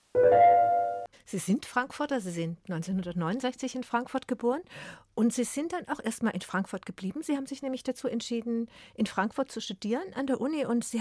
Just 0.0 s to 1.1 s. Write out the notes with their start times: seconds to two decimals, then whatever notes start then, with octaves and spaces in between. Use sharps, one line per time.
0.15 B4
0.23 D5
0.32 F5